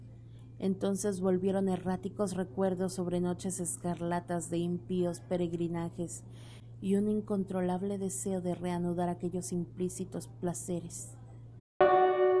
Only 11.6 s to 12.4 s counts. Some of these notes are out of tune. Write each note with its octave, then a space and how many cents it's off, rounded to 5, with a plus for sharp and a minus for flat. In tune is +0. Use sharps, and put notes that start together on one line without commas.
F#4 +0 D5 +0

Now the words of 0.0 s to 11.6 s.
Entonces volvieron erráticos recuerdos sobre noches escarlatas de impíos peregrinajes y un incontrolable deseo de reanudar aquellos implícitos placeres.